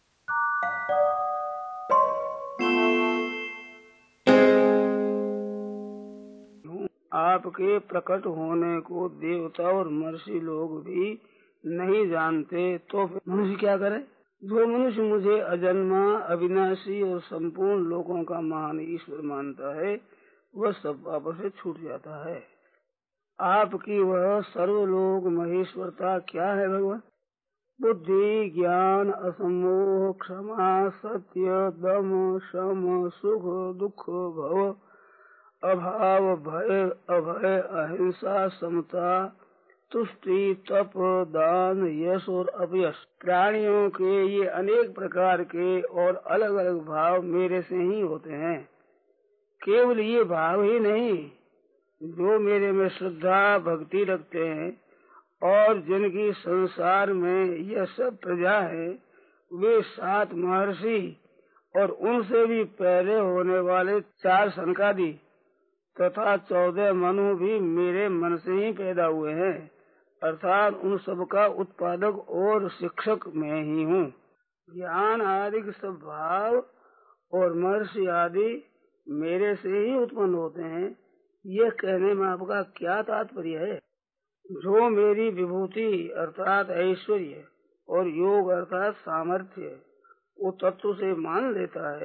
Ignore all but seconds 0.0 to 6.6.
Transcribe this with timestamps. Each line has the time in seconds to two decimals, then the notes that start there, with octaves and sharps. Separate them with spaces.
0.28 A#5 D6 F#6
0.63 F5
0.89 D5 F#5 D#6
1.90 B4 C#5 D#5 C6 C#6
2.59 A3 B3 F4 C7 E7 G7
4.27 G#3 C4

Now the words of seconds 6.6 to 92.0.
हूँ। आपके प्रकट होने को देवता और महर्षि लोग भी नहीं जानते तो मनुष्य क्या करे? जो मनुष्य मुझे अजन्मा, अविनाशी और संपूर्ण लोगों का महान ईश्वर मानता है, वह सब पापों से छूट जाता है। आपकी वह सर्वलोक महेश्वरता क्या है भगवान? बुद्धि, ज्ञान, असमोह, क्षमा, सत्य, दम, शम, सुख, दुख, भव, अभाव, भय, अभय, अहिंसा, समता, तुष्टि, तप, दान, यश और अपयश प्राणियों के ये अनेक प्रकार के और अलग अलग भाव मेरे से ही होते हैं। केवल ये भाव ही नहीं जो मेरे में श्रद्धा, भक्ति रखते हैं और जिनकी संसार में यह सब प्रजा है, वे सात महर्षि और उनसे भी पहले होने वाले चार संकादी तथा चौदह मनु भी मेरे मन से ही पैदा हुए हैं, अर्थात उन सब का उत्पादक और शिक्षक मैं ही हूँ। ज्ञान आदि सब भाव और महर्षि आदि मेरे से ही उत्पन्न होते हैं। ये कहने में आपका क्या तात्पर्य है? जो मेरी विभूति अर्थात ऐश्वर्य और योग अर्थात सामर्थ्य वो तत्व से मान लेता